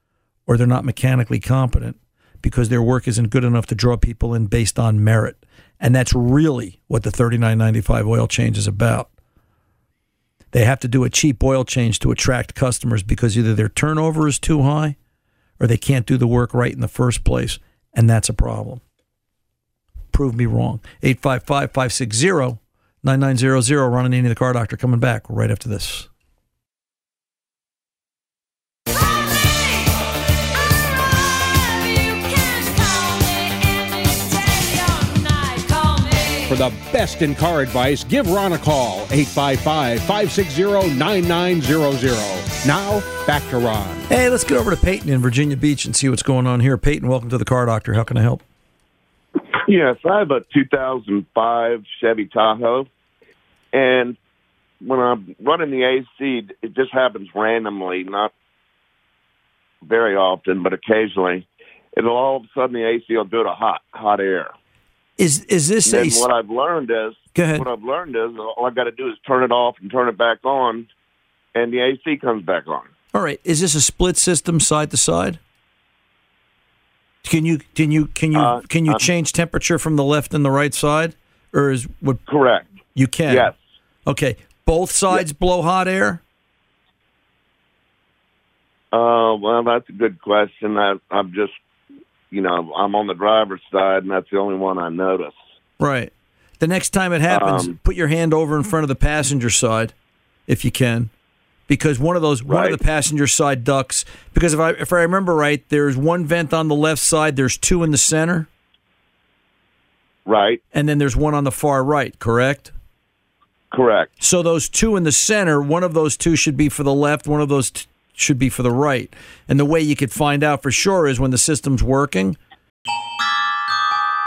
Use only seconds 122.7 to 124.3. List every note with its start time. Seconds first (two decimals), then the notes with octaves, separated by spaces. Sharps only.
122.85 G#5 A#5 E7 F#7 G7
123.19 D6 E6 F6 G#6 A6 B6
123.68 D6 D#6 G6
123.91 G#5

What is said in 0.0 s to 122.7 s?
or they're not mechanically competent because their work isn't good enough to draw people in based on merit. And that's really what the thirty nine ninety five oil change is about. They have to do a cheap oil change to attract customers because either their turnover is too high or they can't do the work right in the first place, and that's a problem prove me wrong. 855 560 9900. Ron Ananian, the car doctor, coming back right after this. For the best in car advice, give Ron a call, 855 560 9900. Now, back to Ron. Hey, let's get over to Peyton in Virginia Beach and see what's going on here. Peyton, welcome to the car doctor. How can I help? Yes, I have a 2005 Chevy Tahoe, and when I'm running the AC, it just happens randomly, not very often, but occasionally. It'll all of a sudden the AC will go to hot hot air. Is is this And a what I've learned is Go ahead. what I've learned is all I got to do is turn it off and turn it back on, and the AC comes back on. all right? Is this a split system side to side? Can you can you can you Uh, can you um, change temperature from the left and the right side, or is what correct? You can. Yes. Okay. Both sides blow hot air. Uh, well, that's a good question. I, I'm just, you know, I'm on the driver's side, and that's the only one I notice. Right. The next time it happens, Um, put your hand over in front of the passenger side, if you can, because one of those one of the passenger side ducts. Because if I if I remember right, there's one vent on the left side. There's two in the center. Right. And then there's one on the far right. Correct. Correct. So those two in the center, one of those two should be for the left, one of those t- should be for the right. And the way you could find out for sure is when the system's working,